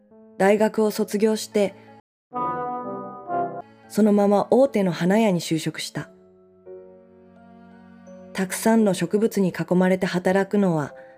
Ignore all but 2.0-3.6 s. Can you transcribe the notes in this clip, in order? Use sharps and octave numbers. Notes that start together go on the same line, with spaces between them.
E2 D3 F3 B3
C2 C3 G3
C3 E3 G3 F4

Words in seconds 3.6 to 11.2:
そのまま大手の花屋に就職した。たくさんの植物に囲まれて働くのは